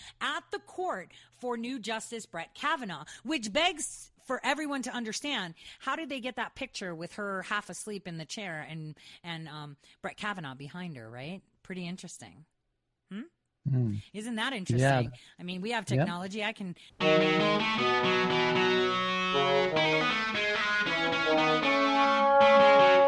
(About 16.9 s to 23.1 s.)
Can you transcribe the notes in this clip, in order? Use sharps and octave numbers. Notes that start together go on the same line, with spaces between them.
D#3 F#3
F#3
G#3
A3
B2 B3
F#3
E3
F#3
C#3
D#3
E4
D#4
C#4
B3
A3
G#3
A3
G#3
E3 C#4
C#4
D#3
B3
A3 C#4
A3
G#3
F#3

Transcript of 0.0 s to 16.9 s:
at the court for new Justice Brett Kavanaugh, which begs for everyone to understand how did they get that picture with her half asleep in the chair and and um, Brett Kavanaugh behind her, right? Pretty interesting. Mm. Isn't that interesting? Yeah. I mean, we have technology. Yep. I can